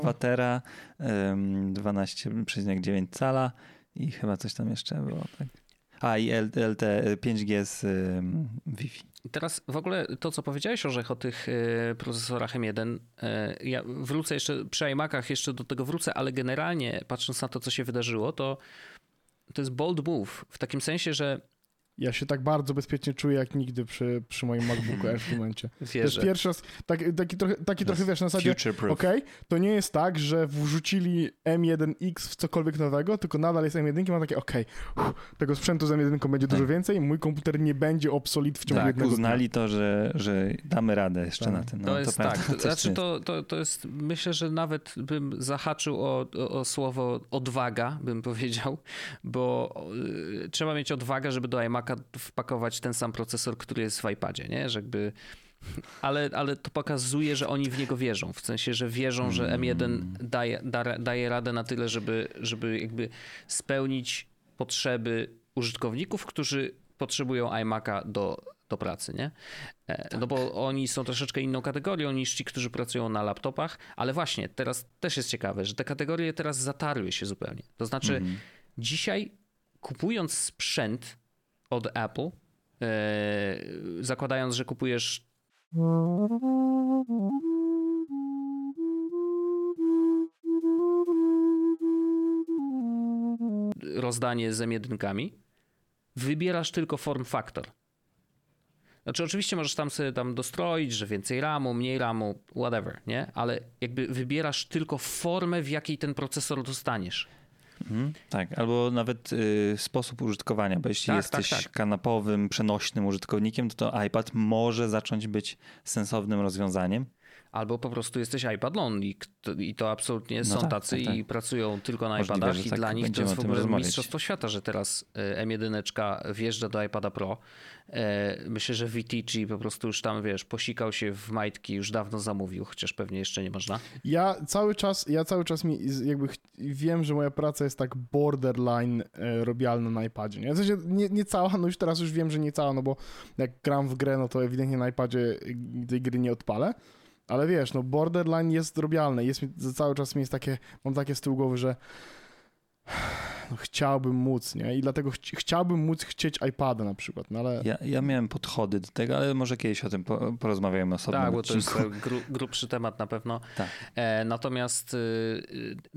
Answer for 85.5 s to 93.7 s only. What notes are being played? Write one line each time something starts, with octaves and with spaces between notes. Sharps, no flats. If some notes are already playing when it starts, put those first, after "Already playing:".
E3
F3
G#3
A#3
C4
A#3
G3
C#4
E4
C#4
E4
F4
E4
E4
E4
F4
F4
E4
E4
E4
C#4
C4
A#3
A#3
G#3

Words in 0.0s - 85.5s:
2 tera, ym, 12,9 cala i chyba coś tam jeszcze było. Tak? A i LTE 5G z Wi-Fi. Teraz w ogóle to, co powiedziałeś, Orzech, o tych e, procesorach M1, e, ja wrócę jeszcze, przy iMacach jeszcze do tego wrócę, ale generalnie patrząc na to, co się wydarzyło, to to jest bold move, w takim sensie, że Ja się tak bardzo bezpiecznie czuję jak nigdy przy, przy moim MacBooku Air w tym momencie. To jest pierwszy raz, tak, taki, trochę, taki trochę wiesz, na zasadzie, okej, okay, to nie jest tak, że wrzucili M1X w cokolwiek nowego, tylko nadal jest M1 i mam takie, okej, okay, tego sprzętu z M1 będzie dużo tak. więcej, mój komputer nie będzie obsolit w ciągu tak, jednego uznali dnia. to, że, że damy radę jeszcze tak. na tym. No, to jest to tak, to, znaczy to, to, to jest, myślę, że nawet bym zahaczył o, o, o słowo odwaga, bym powiedział, bo y, trzeba mieć odwagę, żeby do iMac wpakować ten sam procesor, który jest w iPadzie, nie? Że jakby ale, ale to pokazuje, że oni w niego wierzą. W sensie, że wierzą, że M1 daje, da, daje radę na tyle, żeby, żeby jakby spełnić potrzeby użytkowników, którzy potrzebują iMac'a do, do pracy, nie? Tak. No bo oni są troszeczkę inną kategorią niż ci, którzy pracują na laptopach, ale właśnie teraz też jest ciekawe, że te kategorie teraz zatarły się zupełnie. To znaczy, mm -hmm. dzisiaj kupując sprzęt od Apple, e, zakładając, że kupujesz